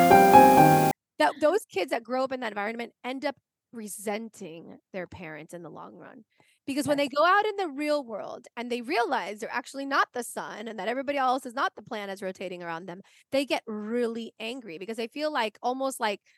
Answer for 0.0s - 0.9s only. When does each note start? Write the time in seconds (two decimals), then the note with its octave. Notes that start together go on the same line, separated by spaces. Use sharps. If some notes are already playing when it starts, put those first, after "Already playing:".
Already playing: F3 C4 F5
0.10 G3 G5
0.33 C4 G#5
0.57 D#3 G5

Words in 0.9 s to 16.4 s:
that those kids that grow up in that environment end up resenting their parents in the long run. Because when they go out in the real world and they realize they're actually not the sun and that everybody else is not the planets rotating around them they get really angry because they feel like almost like